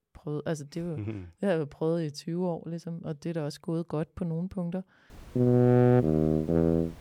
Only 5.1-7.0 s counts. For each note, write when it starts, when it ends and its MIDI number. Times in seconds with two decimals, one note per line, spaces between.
5.36 6.02 47
6.03 6.41 39
6.48 6.84 40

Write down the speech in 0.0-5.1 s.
prøvet... Altså, det, er jo, det har jeg jo prøvet i 20 år, ligesom, og det er da også gået godt på nogle punkter.